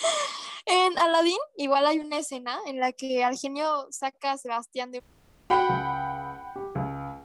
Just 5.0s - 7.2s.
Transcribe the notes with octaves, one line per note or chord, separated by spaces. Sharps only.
F#4 F#5 G5 B5
C#2
G4
C#2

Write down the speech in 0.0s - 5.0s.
En Aladdin igual hay una escena en la que al genio saca a Sebastián de